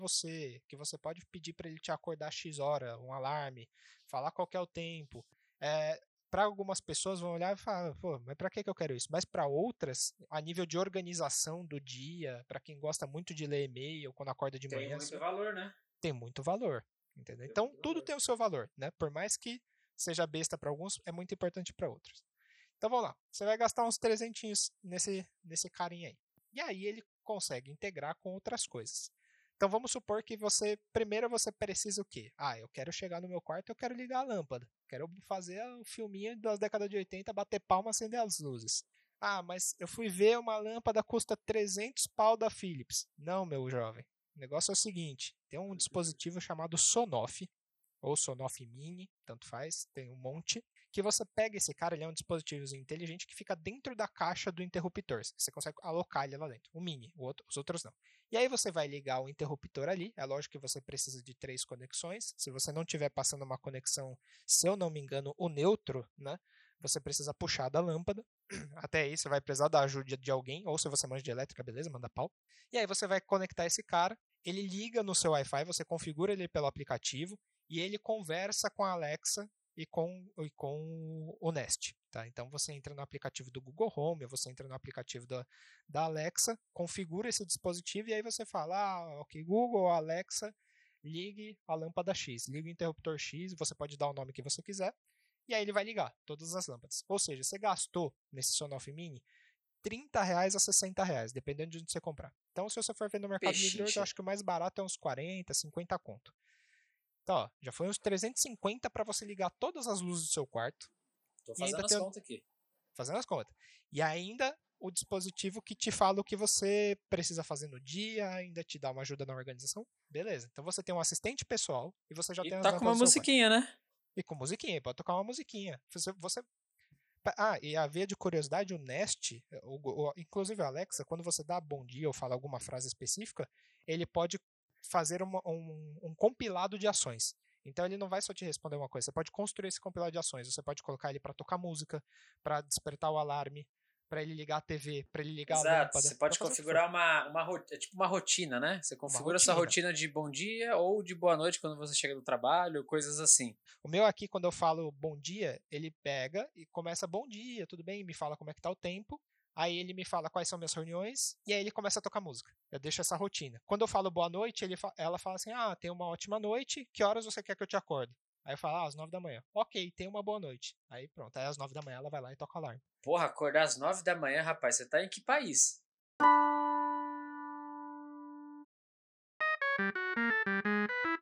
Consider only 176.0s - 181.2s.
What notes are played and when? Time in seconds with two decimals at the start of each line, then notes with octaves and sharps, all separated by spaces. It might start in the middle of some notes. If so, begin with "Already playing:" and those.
176.20 D4 B5
179.41 D#5
179.62 C#5
179.78 G3
179.95 F#4
180.17 A#3
180.30 A4
180.46 G3
180.65 G#3
180.89 B4
181.05 E4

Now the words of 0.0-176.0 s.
você, que você pode pedir para ele te acordar X hora, um alarme, falar qual é o tempo. É, para algumas pessoas vão olhar e falar, pô, mas para que, eu quero isso? Mas para outras, a nível de organização do dia, para quem gosta muito de ler e-mail quando acorda de tem manhã. Tem muito valor, né? Tem muito valor, entendeu? Tem então tudo valor. tem o seu valor, né? Por mais que seja besta para alguns, é muito importante para outros. Então vamos lá, você vai gastar uns 300 nesse, nesse carinha aí. E aí ele consegue integrar com outras coisas. Então vamos supor que você primeiro você precisa o quê? Ah, eu quero chegar no meu quarto, eu quero ligar a lâmpada. Quero fazer o um filminho das décadas de 80, bater palma, acender as luzes. Ah, mas eu fui ver uma lâmpada custa 300 pau da Philips. Não, meu jovem. O negócio é o seguinte, tem um dispositivo chamado Sonoff, ou Sonoff Mini, tanto faz, tem um monte, que você pega esse cara, ele é um dispositivo inteligente que fica dentro da caixa do interruptor. Você consegue alocar ele lá dentro. O mini, o outro, os outros não. E aí você vai ligar o interruptor ali. É lógico que você precisa de três conexões. Se você não estiver passando uma conexão, se eu não me engano, o neutro, né? Você precisa puxar da lâmpada. Até aí você vai precisar da ajuda de alguém, ou se você manja de elétrica, beleza, manda pau. E aí você vai conectar esse cara, ele liga no seu Wi-Fi, você configura ele pelo aplicativo e ele conversa com a Alexa e com, e com o Nest. Tá? Então você entra no aplicativo do Google Home, você entra no aplicativo da, da Alexa, configura esse dispositivo e aí você fala, ah, ok, Google, Alexa, ligue a lâmpada X, ligue o interruptor X, você pode dar o nome que você quiser, e aí ele vai ligar todas as lâmpadas. Ou seja, você gastou nesse Sonoff Mini 30 reais a 60 reais, dependendo de onde você comprar. Então, se você for ver no Mercado Livre eu acho que o mais barato é uns 40, 50 conto. Então, ó, já foi uns 350 para você ligar todas as luzes do seu quarto. Tô fazendo as contas aqui. Fazendo as contas. E ainda o dispositivo que te fala o que você precisa fazer no dia, ainda te dá uma ajuda na organização. Beleza. Então você tem um assistente pessoal e você já e tem tá com uma musiquinha, né? E com musiquinha, pode tocar uma musiquinha. Você, você ah, e a via de curiosidade, o Nest, o, o, inclusive o Alexa, quando você dá bom dia ou fala alguma frase específica, ele pode fazer uma, um, um, compilado de ações. Então ele não vai só te responder uma coisa, você pode construir esse compilado de ações. Você pode colocar ele para tocar música, para despertar o alarme, para ele ligar a TV, para ele ligar Exato. a lâmpada. Você pode configurar uma, uma é tipo uma rotina, né? Você configura sua rotina de bom dia ou de boa noite quando você chega do trabalho, coisas assim. O meu aqui, quando eu falo bom dia, ele pega e começa bom dia, tudo bem? Me fala como é que tá o tempo. Aí ele me fala quais são minhas reuniões e aí ele começa a tocar música. Eu deixo essa rotina. Quando eu falo boa noite, ele ela fala assim: "Ah, tem uma ótima noite. Que horas você quer que eu te acorde?" Aí eu falo: "Ah, às nove da manhã." OK, tem uma boa noite. Aí pronto, aí às nove da manhã ela vai lá e toca alarme. Porra, acordar às nove da manhã, rapaz, você tá em que país?